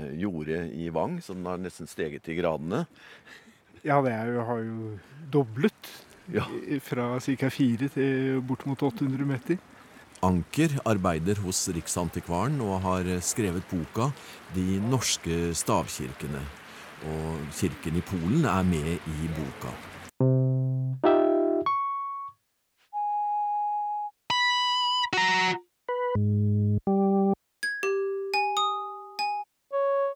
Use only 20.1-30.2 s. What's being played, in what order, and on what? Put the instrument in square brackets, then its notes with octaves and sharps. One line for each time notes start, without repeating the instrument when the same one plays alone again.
[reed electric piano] C3
D#4 F4 G4 E5
C#6
[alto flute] G#5
[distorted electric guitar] B5
F#4 A#5
[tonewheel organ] B4
G#2
G3
[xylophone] G#6
G4
G#5
D#6
G#5
[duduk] C#5